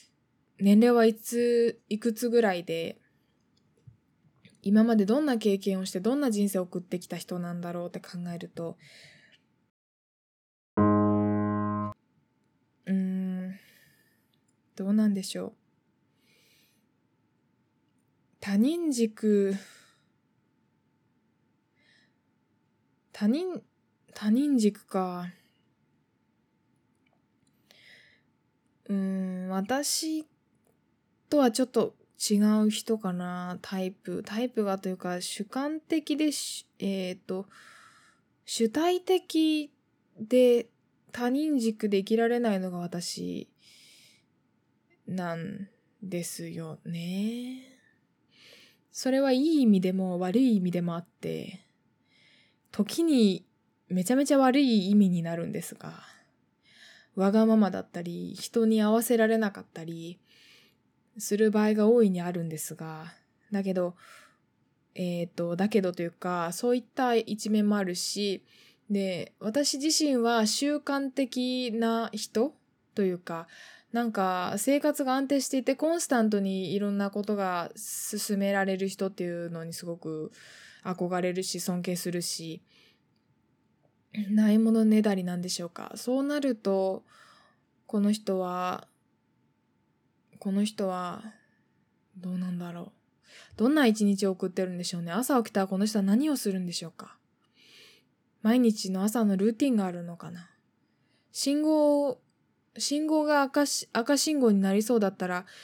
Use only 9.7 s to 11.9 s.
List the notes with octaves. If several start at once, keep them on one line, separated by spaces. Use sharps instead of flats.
G#2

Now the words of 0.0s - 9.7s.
年齢はいつ、いくつぐらいで、今までどんな経験をしてどんな人生を送ってきた人なんだろうって考えると、